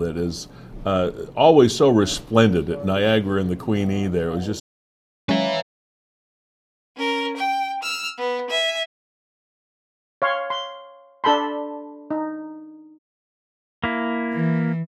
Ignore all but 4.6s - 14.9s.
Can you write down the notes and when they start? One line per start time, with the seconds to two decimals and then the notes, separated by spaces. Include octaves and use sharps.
5.29 F#3 G#3 C#4 B4 C#5 E5 F5 A#5
6.97 C#4 A#4
7.36 G5
7.83 E6 F6
8.18 B3
8.50 E5 G#5
10.22 C#5 F5 C6
10.50 C6
11.24 D4 A4 A5 B5 C6
12.11 D#4
13.84 A#3 E4
14.33 E3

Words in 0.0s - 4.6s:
that is uh, always so resplendent at Niagara and the Queenie there. It was just